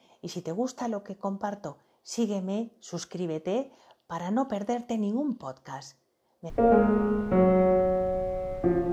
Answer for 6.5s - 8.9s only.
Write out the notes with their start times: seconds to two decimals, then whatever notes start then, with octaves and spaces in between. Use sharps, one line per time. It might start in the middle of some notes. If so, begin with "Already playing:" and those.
6.58 A#3
6.72 G#3
7.31 F#3
8.64 F3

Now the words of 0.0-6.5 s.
y si te gusta lo que comparto, sígueme, suscríbete para no perderte ningún podcast. Me